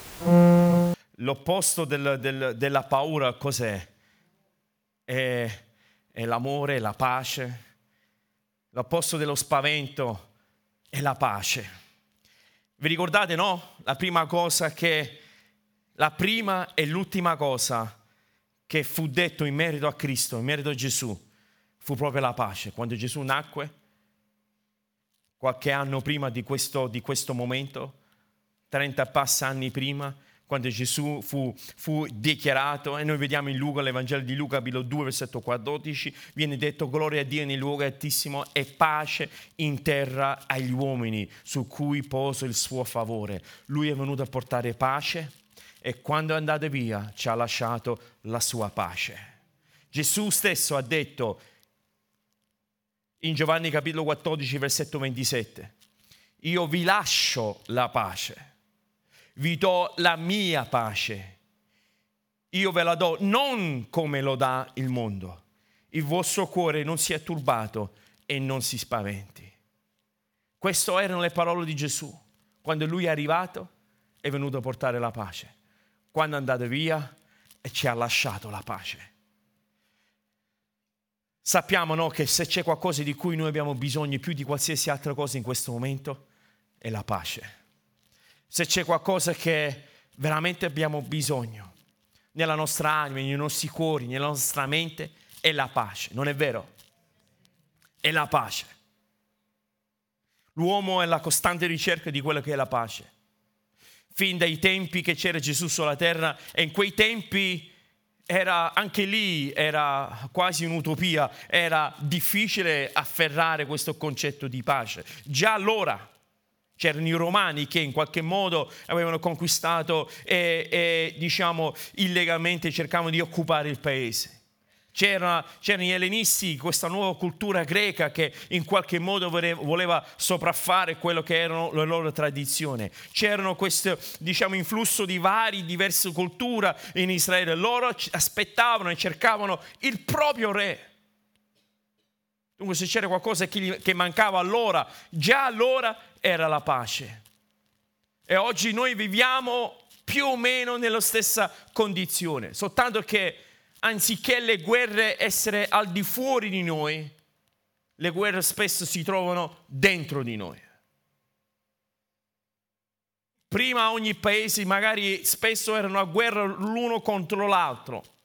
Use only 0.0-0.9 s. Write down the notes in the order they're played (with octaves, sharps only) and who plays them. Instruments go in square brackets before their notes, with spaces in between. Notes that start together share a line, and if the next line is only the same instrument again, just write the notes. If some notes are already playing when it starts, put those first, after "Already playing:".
[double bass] F3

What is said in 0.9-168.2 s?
l'opposto del, del, della paura cos'è? È, è l'amore, la pace. L'opposto dello spavento è la pace. Vi ricordate, no? La prima cosa che, la prima e l'ultima cosa che fu detto in merito a Cristo, in merito a Gesù, fu proprio la pace. Quando Gesù nacque, qualche anno prima di questo, di questo momento, 30 passa anni prima, quando Gesù fu, fu, dichiarato, e noi vediamo in Luca, l'Evangelo di Luca, capitolo 2, versetto 14, viene detto gloria a Dio nel luogo altissimo e pace in terra agli uomini su cui poso il suo favore. Lui è venuto a portare pace e quando è andato via ci ha lasciato la sua pace. Gesù stesso ha detto in Giovanni capitolo 14, versetto 27, io vi lascio la pace, vi do la mia pace, io ve la do non come lo dà il mondo, il vostro cuore non si è turbato e non si spaventi. Queste erano le parole di Gesù. Quando lui è arrivato è venuto a portare la pace. Quando è andato via e ci ha lasciato la pace. Sappiamo no, che se c'è qualcosa di cui noi abbiamo bisogno più di qualsiasi altra cosa in questo momento è la pace. Se c'è qualcosa che veramente abbiamo bisogno nella nostra anima, nei nostri cuori, nella nostra mente, è la pace. Non è vero? È la pace. L'uomo è la costante ricerca di quello che è la pace. Fin dai tempi che c'era Gesù sulla terra e in quei tempi era, anche lì era quasi un'utopia, era difficile afferrare questo concetto di pace. Già allora c'erano i romani che in qualche modo avevano conquistato e, e diciamo illegalmente cercavano di occupare il paese. C'era, c'erano gli ellenisti, questa nuova cultura greca che in qualche modo voleva sopraffare quello che erano le loro tradizioni. C'erano questo diciamo, influsso di varie diverse culture in Israele. Loro aspettavano e cercavano il proprio re. Dunque se c'era qualcosa che mancava allora, già allora era la pace. E oggi noi viviamo più o meno nella stessa condizione, soltanto che anziché le guerre essere al di fuori di noi, le guerre spesso si trovano dentro di noi. Prima ogni paese magari spesso erano a guerra l'uno contro l'altro,